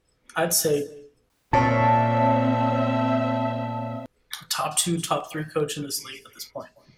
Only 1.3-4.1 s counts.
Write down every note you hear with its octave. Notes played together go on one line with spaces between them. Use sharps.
A#2 C4 C#5 E5 A5